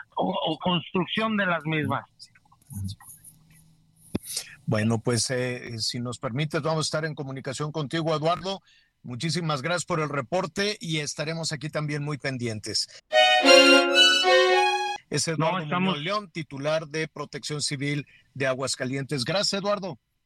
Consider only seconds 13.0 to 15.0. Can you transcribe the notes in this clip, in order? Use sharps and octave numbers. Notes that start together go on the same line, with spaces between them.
D#5 F#5
C#4 F4 C5 F6
E6 F#6
F#4 C5
G#5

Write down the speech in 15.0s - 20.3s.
Es Eduardo No, estamos- León, titular de Protección Civil de Aguascalientes. Gracias, Eduardo.